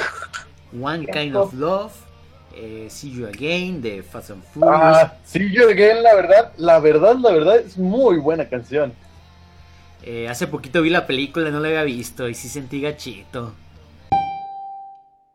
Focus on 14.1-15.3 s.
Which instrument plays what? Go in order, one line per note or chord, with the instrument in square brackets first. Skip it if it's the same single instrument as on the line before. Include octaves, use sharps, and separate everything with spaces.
[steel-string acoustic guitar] G5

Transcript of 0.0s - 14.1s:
One Kind of Love, eh, See You Again, de Fast and Furious. Ah, sí, yo again, la verdad, la verdad, la verdad, es muy buena canción. Eh, hace poquito vi la película, no la había visto y sí sentí gachito.